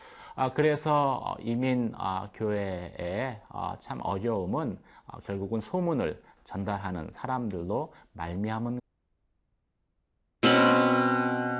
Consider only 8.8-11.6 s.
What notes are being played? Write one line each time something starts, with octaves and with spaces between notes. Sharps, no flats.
B2 C4 C#4 B5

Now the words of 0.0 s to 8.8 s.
아, 그래서 어, 이민 아, 교회의 어, 참 어려움은 어, 결국은 소문을 전달하는 사람들로 말미암은